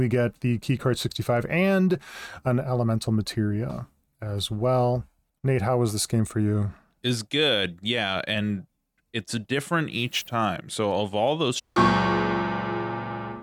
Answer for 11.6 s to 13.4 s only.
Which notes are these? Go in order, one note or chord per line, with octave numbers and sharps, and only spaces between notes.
F#1 C#2 A#2 C#6